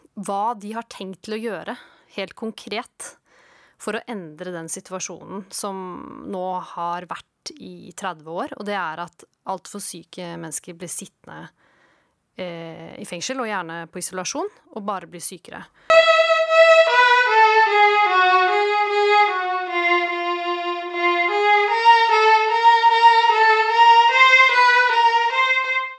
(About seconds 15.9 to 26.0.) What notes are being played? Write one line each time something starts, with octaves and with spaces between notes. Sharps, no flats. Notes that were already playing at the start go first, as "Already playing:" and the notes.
Already playing: E5
E5
B4
A4
G#4
F#4
G#4
G#4
F#4
F4
F4
F4
G#4
A#4
A4
A#4
A#4
A4
A#4
C5
B4
A#4
C5